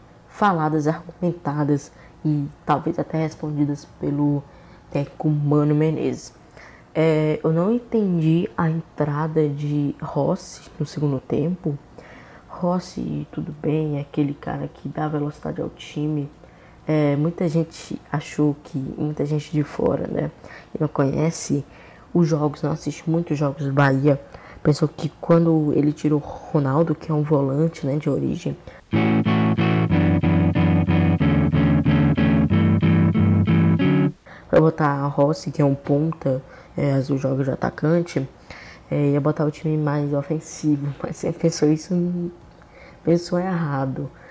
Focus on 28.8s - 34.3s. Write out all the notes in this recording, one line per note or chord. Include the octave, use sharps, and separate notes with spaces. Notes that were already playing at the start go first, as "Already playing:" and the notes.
A2 E3 A3 C#4 F#4
A2 E3 A3 C#4 F#4
A2 E3 A3 C#4 F#4
F#2 E3 B3 D4
F#2 E3 B3 D4
F#2 E3 B3 D4
F#2 E3 B3 D4
E2 D3 A3 C#4
E2 D3 A3 C#4
E2 D3 A3 C#4
E2 D3 A3 C#4
G2 E3 A3
G2 E3 A3
G2 E3 A3
G2 E3 A3
D3 F#3 C#4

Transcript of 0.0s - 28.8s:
faladas, argumentadas e talvez até respondidas pelo técnico Mano Menezes. É, eu não entendi a entrada de Rossi no segundo tempo. Rossi, tudo bem, é aquele cara que dá velocidade ao time. É, muita gente achou que, muita gente de fora, né, que não conhece os jogos, não assiste muitos jogos. Do Bahia, pensou que quando ele tirou Ronaldo, que é um volante, né, de origem,